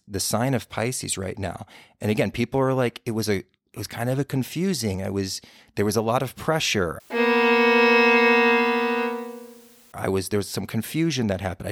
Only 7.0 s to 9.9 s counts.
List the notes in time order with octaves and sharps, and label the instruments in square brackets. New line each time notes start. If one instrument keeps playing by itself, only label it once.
[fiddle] A#3 B3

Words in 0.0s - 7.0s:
the sign of Pisces right now. And again, people are like it was a it was kind of a confusing. I was there was a lot of pressure.